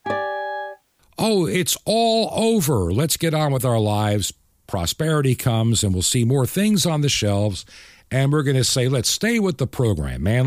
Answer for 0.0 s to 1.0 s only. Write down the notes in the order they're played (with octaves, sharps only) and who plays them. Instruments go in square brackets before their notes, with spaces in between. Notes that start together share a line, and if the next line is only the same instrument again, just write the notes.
[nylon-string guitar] G4 D5 [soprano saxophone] G#5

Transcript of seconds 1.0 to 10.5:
oh, it's all over. Let's get on with our lives. Prosperity comes and we'll see more things on the shelves. And we're going to say, let's stay with the program, man.